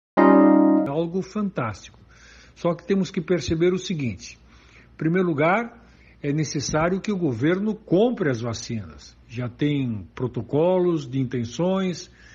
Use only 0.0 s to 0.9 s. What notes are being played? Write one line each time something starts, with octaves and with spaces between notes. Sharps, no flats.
G3 C#4 D#4 F4 D#5 F5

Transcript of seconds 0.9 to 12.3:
algo fantástico. Só que temos que perceber o seguinte: em primeiro lugar, é necessário que o governo compre as vacinas. Já tem protocolos de intenções,